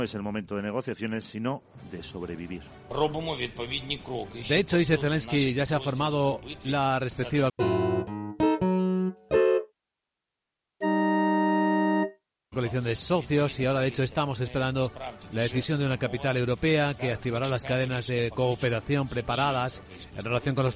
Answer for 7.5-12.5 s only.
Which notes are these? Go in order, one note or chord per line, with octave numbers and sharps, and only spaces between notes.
F#2 A2 F4 F#4 B4
G#2
D#4 A4
F#3
F#4 A4 C5 D#5
G3 D#4 A#5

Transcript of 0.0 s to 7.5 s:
es el momento de negociaciones, sino de sobrevivir. De hecho, dice Zelensky, ya se ha formado la respectiva